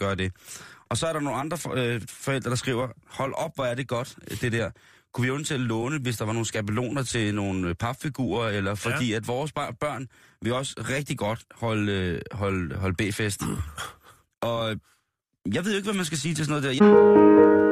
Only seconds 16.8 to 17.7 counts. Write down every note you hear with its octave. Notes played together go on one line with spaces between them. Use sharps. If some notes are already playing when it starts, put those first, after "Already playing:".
Already playing: G#3
A#4
D#4
A#4